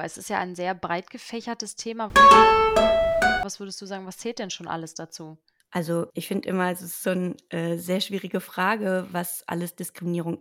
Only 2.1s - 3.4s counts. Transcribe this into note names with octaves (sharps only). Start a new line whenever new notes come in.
C#5
A4
E5
F#5